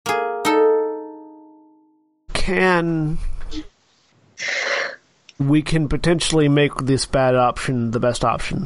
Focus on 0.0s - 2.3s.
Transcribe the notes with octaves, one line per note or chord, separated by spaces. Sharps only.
A#3 G#4
D#4 A4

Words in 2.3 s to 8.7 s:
can. We can potentially make this bad option the best option